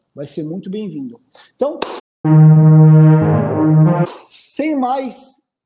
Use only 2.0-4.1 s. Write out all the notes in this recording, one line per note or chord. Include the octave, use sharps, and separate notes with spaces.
D#3
D#3
G#2
A#2
C3
D#3
F3